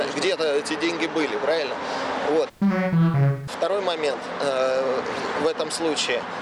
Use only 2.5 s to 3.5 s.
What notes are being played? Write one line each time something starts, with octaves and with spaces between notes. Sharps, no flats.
G3
F#3
E3
C#3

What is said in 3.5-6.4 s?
Второй момент э, в этом случае.